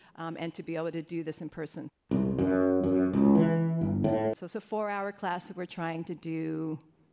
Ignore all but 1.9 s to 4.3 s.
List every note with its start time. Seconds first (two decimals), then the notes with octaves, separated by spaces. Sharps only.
2.11 C2
2.39 F#2
2.84 F#2
3.13 C#2
3.35 E3
3.81 G1
4.04 A2